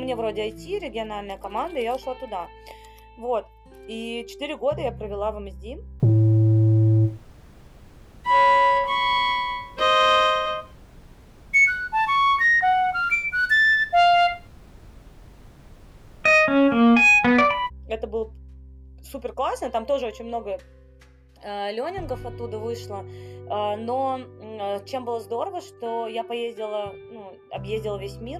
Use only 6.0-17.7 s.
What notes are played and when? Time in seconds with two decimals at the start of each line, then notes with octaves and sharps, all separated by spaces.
6.03 A2
8.26 C#5 B5
8.86 B5 C#6
9.78 C5 D#5
11.54 C#7
11.67 F#6
11.92 A5
12.08 C#6
12.40 A#6
12.62 F#5
12.94 F6
13.11 D7
13.32 F#6
13.50 A6
13.93 F5
16.25 D#5
16.48 C#4
16.72 A#3
16.96 G#5
17.24 B3
17.38 D5
17.51 B5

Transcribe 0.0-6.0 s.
мне вроде IT, региональная команда, и я ушла туда. Вот. И 4 года я провела в МСД.